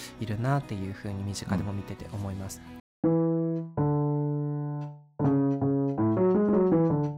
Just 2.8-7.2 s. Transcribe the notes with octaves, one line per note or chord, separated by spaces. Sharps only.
E3
D3
D3
C#3
C#3
A2
F#3
G#3
G#3
F#3
E3
D3